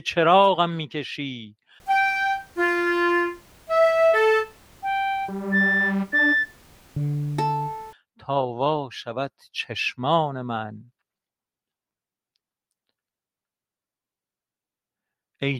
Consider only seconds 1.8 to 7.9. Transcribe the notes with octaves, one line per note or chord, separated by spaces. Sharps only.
G5
F4
E5
A4
G5
G3
A6
D4 A6
D3
A4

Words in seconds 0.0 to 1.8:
چراغم می کشی.